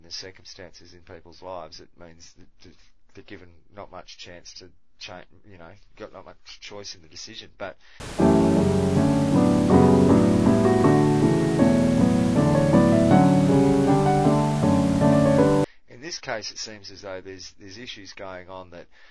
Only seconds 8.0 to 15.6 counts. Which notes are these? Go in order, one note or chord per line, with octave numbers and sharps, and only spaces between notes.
F#2 E3 A3 C#4 G4
F#2 C#3 G3
D3 A3 C#4
A2 F#3 B3 D4
F#2 C#3 G3 B3 F#4
A2 F#3 B3 D4
A2 G3 B3 E4
F#4
D3 A3 D4 F#4
C#3 E3 A3
E2 B2 A3 C#5
A2 F#3 B3
E2 D3 A3 D5
C#5
A2 F#3 B3 D5
E5
D3 F#3 C#4 F#5
C#3 G3 C#4
D3 G3 D4 G5
F#5
D3 A3 D4 E5
F#2 D3 A3 C#4
D3 A3 C#4 D5
D5
C#5
D3 G3 D4 B4